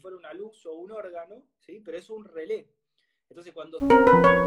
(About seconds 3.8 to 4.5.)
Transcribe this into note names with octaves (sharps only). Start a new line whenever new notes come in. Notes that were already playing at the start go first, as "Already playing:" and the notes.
Already playing: C#4
C4 A#4
B4
F3
C#5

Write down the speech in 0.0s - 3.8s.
fuera una luz o un órgano, ¿sí? Pero es un relé. Entonces cuando